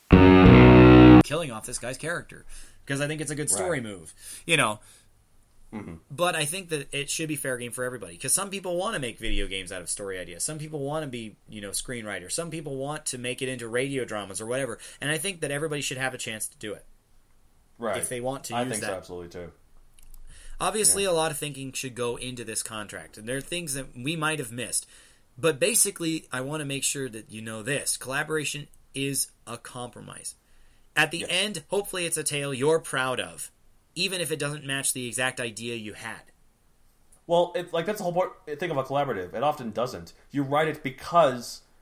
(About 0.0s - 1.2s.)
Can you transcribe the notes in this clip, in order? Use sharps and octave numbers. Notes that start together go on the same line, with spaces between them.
F#2
B1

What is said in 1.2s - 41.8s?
killing off this guy's character because i think it's a good story Right. move you know Mm-hmm. but I think that it should be fair game for everybody because some people want to make video games out of story ideas. Some people want to be, you know, screenwriters. Some people want to make it into radio dramas or whatever. And I think that everybody should have a chance to do it right. if they want to I use think that. so, absolutely too. Obviously, a lot of thinking should go into this contract, and there are things that we might have missed. But basically, I want to make sure that you know this collaboration is a compromise. At the Yes. end, hopefully, it's a tale you're proud of, even if it doesn't match the exact idea you had. Well, it, like that's the whole point, thing of a collaborative. It often doesn't. You write it because